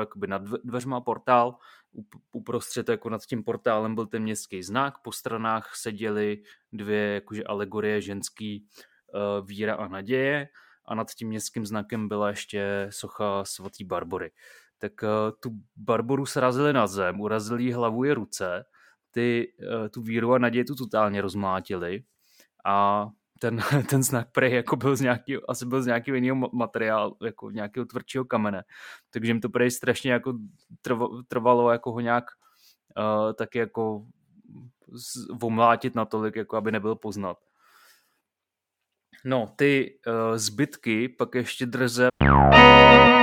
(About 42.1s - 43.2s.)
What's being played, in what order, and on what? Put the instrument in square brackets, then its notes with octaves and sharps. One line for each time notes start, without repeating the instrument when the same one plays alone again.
[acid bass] C#2
[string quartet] B3 D#5 A#5